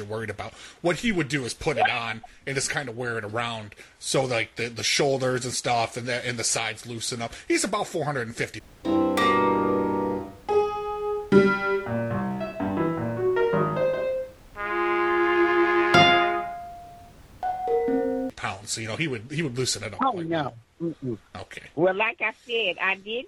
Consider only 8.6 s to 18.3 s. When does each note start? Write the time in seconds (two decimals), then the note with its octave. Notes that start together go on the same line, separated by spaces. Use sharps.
8.85 G2 C4 E4 A#5
9.17 B2 A#3 B3 A#4
10.49 G#4
11.32 G3
11.86 A#2
12.10 C2
12.40 E5
12.60 G2
12.77 E3
12.97 A#2
13.17 F#4
13.36 A#4
13.53 G#1
13.76 C5
13.93 C5
14.58 G#3 F4
15.94 F5
17.43 F#5
17.68 A#4
17.88 C4